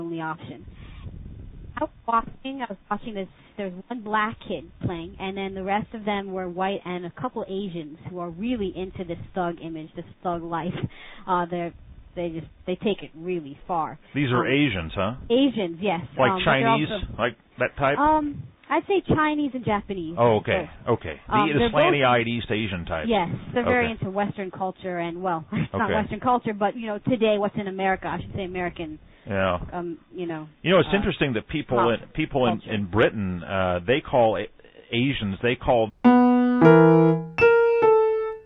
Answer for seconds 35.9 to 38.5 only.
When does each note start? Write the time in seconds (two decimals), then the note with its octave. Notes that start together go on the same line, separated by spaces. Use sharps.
36.04 B3
36.61 E3 A#4
37.38 A#4 E7
37.82 A4